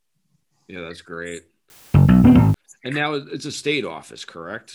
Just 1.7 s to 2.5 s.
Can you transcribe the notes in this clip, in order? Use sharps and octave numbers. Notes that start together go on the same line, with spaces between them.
F#1
B1
D1 B3 C4
G#1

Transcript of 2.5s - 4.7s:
And now it's a state office correct?